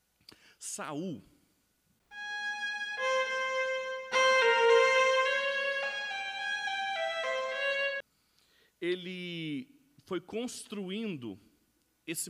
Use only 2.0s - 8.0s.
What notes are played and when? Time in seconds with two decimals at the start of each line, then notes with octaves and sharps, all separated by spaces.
2.15 G#5
3.00 C5
3.28 C5
4.12 C5
4.42 A#4
4.69 C5
5.26 C#5
5.83 G#5
6.10 G5
6.38 G#5
6.67 G5
6.96 E5
7.23 C5
7.51 C#5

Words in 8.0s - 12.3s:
ele foi construindo esse